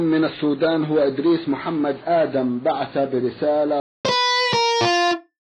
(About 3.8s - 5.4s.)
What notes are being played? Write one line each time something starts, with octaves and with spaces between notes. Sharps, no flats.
C5
B4
A#4
F4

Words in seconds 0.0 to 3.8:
من السودان هو إدريس محمد آدم بعث برسالة